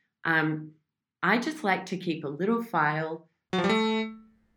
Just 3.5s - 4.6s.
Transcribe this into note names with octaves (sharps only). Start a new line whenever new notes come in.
F#3
F3
G3
A3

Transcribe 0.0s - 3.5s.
um, I just like to keep a little file.